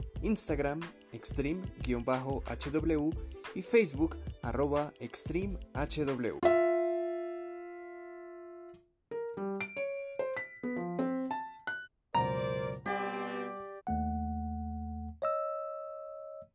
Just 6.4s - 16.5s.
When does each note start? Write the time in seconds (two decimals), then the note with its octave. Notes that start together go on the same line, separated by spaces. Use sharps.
6.43 F4 E5
9.11 A#4
9.37 G3
9.61 D7
9.77 C#5
10.19 C5
10.37 B6
10.63 B3
10.76 F3
10.99 C4
11.31 A5
11.67 F#6
12.15 C#2 F#2 B2 A#4 C5 D5 A#5
12.86 B2 G3 B3 C4 G4 D5 F#5 D6
13.87 D#2 A3 F#5
15.22 C#5 D#5 E6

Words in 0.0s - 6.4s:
Instagram, extreme-hw y Facebook, arroba extremehw.